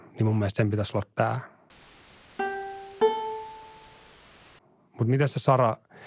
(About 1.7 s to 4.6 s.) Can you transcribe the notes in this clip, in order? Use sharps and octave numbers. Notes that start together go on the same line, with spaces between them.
G4
A4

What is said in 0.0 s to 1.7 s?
niin mun mielestä sen pitäisi olla tämä.